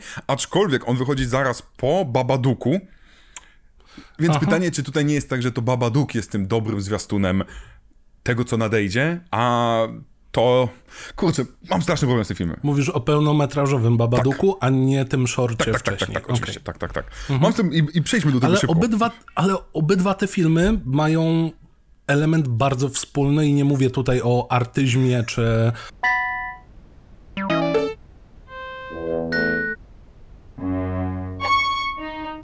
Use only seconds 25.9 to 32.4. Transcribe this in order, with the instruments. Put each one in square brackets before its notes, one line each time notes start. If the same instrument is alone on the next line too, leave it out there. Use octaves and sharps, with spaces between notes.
[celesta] F#5 B5 A6 B6 F#7
[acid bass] G3
[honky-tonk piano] E3 [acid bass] C#4 [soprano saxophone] D#5
[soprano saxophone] D5
[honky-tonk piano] A4
[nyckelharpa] C5
[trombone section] E2
[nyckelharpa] A3 [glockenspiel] F#6 A#6
[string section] F#2
C#6
D#4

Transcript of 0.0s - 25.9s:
aczkolwiek on wychodzi zaraz po Babaduku, więc Aha. pytanie, czy tutaj nie jest tak, że to Babaduk jest tym dobrym zwiastunem tego, co nadejdzie, a to... Kurczę, mam straszny problem z tym filmem. Mówisz o pełnometrażowym Babaduku, tak. a nie tym szorcie tak, tak, wcześniej. Tak, tak, tak, oczywiście, tak, tak, tak. Mhm. Mam tym, i, i przejdźmy do tego ale szybko. Obydwa, ale obydwa te filmy mają element bardzo wspólny i nie mówię tutaj o artyzmie czy